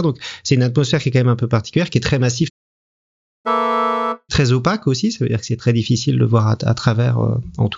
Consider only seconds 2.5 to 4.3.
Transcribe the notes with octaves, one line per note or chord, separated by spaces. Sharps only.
A#3 A4 B4 E5